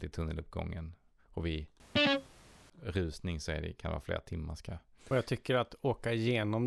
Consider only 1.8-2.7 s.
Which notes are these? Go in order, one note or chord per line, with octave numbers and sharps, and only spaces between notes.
D4
C#4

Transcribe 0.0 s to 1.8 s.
till tunneluppgången. Och vid